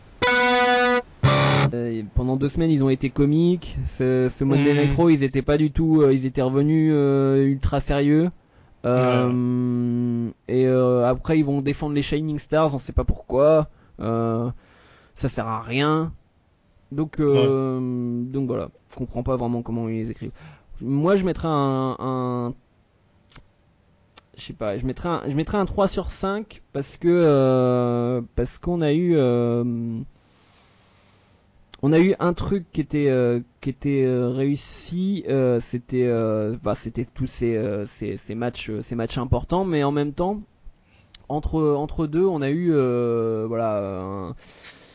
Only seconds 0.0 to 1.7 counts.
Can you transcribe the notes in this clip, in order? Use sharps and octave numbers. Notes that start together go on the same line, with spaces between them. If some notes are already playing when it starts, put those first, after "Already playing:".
B4 F#5
C#2 D5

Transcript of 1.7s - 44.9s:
pendant deux semaines ils ont été comiques. Ce, ce Monday Night Raw, ils étaient pas du tout, euh, ils étaient revenus euh, ultra sérieux. Euh, et après ils vont défendre les Shining Stars, on sait pas pourquoi. ça sert à rien. Donc, donc voilà, je comprends pas vraiment comment ils écrivent. moi je mettrais un, un je sais pas, je mettrais un, je mettrais un 3 sur 5 parce que euh, parce qu'on a eu euh, on a eu un truc qui était euh, qui était réussi, c'était bah, c'était tous ces, ces, ces matchs ces matchs importants, mais en même temps entre entre deux, on a eu voilà